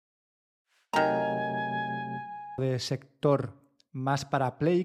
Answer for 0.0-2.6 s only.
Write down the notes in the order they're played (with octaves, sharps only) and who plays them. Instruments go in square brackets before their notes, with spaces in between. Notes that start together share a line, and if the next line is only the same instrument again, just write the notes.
[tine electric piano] C3 F#3 A3 [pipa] D#3 A#5 [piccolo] G#5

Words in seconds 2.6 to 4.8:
de sector más para Play,